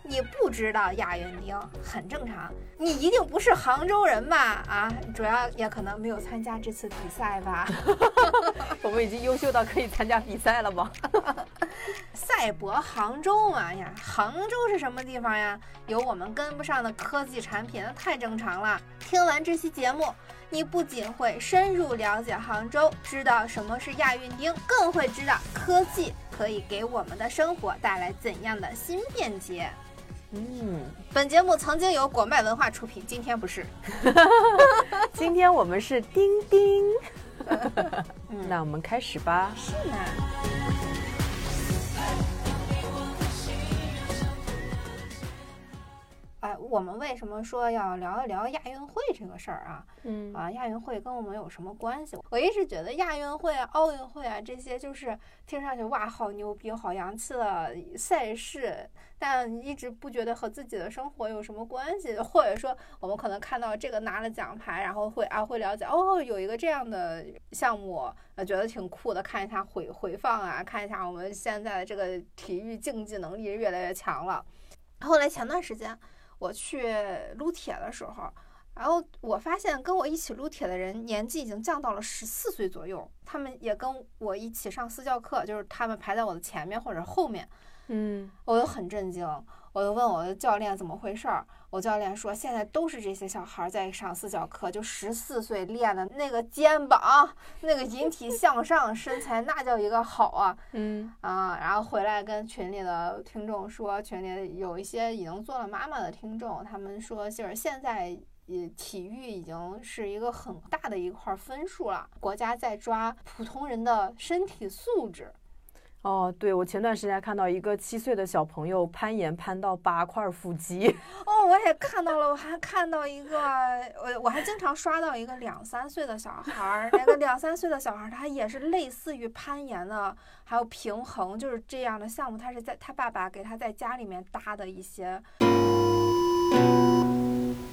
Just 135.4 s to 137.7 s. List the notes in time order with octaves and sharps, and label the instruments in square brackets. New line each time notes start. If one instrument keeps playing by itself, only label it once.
[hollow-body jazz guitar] G#2 A#3 C#4 [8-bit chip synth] F4 B5
[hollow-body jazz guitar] B2 B3 C#4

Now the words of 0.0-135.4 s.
你不知道亚运钉很正常，你一定不是杭州人吧？啊，主要也可能没有参加这次比赛吧。我们已经优秀到可以参加比赛了吗？赛博杭州嘛呀，杭州是什么地方呀？有我们跟不上的科技产品，那太正常了。听完这期节目，你不仅会深入了解杭州，知道什么是亚运钉，更会知道科技。可以给我们的生活带来怎样的新便捷？嗯，本节目曾经由果麦文化出品，今天不是。今天我们是钉钉。那我们开始吧。是呢。哎，我们为什么说要聊一聊亚运会这个事儿啊？嗯啊，亚运会跟我们有什么关系？我一直觉得亚运会啊、奥运会啊这些，就是听上去哇，好牛逼、好洋气的赛事，但一直不觉得和自己的生活有什么关系。或者说，我们可能看到这个拿了奖牌，然后会啊会了解哦，有一个这样的项目，呃，觉得挺酷的，看一下回回放啊，看一下我们现在的这个体育竞技能力越来越强了。后来前段时间。我去撸铁的时候，然后我发现跟我一起撸铁的人年纪已经降到了十四岁左右，他们也跟我一起上私教课，就是他们排在我的前面或者后面，嗯，我就很震惊，我就问我的教练怎么回事儿，我教练说现在都是这些小孩在上私教课，就十四岁练的那个肩膀，那个引体向上身材那叫一个好啊，嗯啊，然后回来跟群里的听众说，群里有一些已经做了妈妈的听众，他们说就是现在。也，体育已经是一个很大的一块分数了。国家在抓普通人的身体素质。哦，对，我前段时间看到一个七岁的小朋友攀岩攀到八块腹肌。哦，我也看到了，我还看到一个，我我还经常刷到一个两三岁的小孩儿，那个两三岁的小孩儿他也是类似于攀岩的，还有平衡，就是这样的项目，他是在他爸爸给他在家里面搭的一些